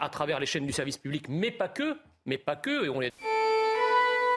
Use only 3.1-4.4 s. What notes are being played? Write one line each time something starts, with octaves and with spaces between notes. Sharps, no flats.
A4 D7
B4 B5